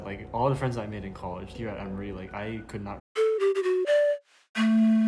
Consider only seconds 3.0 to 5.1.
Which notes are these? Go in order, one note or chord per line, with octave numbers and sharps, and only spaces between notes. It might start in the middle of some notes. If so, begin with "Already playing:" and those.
A4
G4
G4
F#4
D5
A3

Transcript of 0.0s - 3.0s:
like all the friends i made in college here at emory like i could not